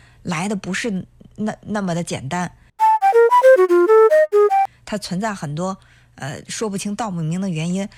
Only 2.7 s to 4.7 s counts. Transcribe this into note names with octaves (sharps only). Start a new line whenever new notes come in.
A5
G5
A#4
B5
C5
F#4
F4
A4
D#5
G#4
G5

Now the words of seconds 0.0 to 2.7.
来的不是那那么的简单，